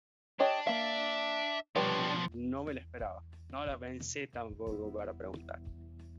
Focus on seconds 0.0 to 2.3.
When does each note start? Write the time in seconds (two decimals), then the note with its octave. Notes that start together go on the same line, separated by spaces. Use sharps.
0.40 D4 G4 C#5 D#5
0.67 A#3 E5 F5
1.76 B2 F3 G3 D4 B4 C#5 G5